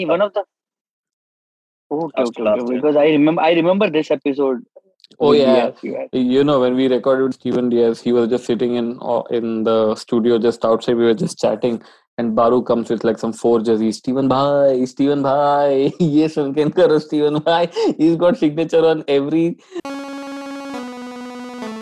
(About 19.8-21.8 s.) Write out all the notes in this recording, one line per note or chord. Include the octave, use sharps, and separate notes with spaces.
C#4
B3
A3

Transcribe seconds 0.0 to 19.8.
One of the. Okay, okay, okay. Because I remember, I remember this episode. Oh yeah, Dias you know when we recorded with Steven Dias, he was just sitting in uh, in the studio just outside. We were just chatting, and Baru comes with like some four jerseys. Steven Bhai, Steven Bhai, yes, can karo Steven Bhai. He's got signature on every